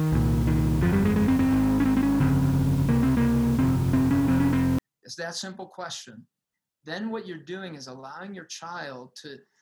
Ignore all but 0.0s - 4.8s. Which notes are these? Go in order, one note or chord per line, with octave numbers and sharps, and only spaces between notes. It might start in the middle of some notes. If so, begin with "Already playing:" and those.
Already playing: D#3
C2 A#2
D#3
G1 F2 C3 F3
G3
G#3
G#3
C4
C4
G#1 G#2
C#4
C4
C4
C#4
G1 F2 C#3 C4
C#2 C3 A#3
C4
A#3
G1 F2 C3 C4
C4
C#4
F1 F2 C3 C4
C#4
C4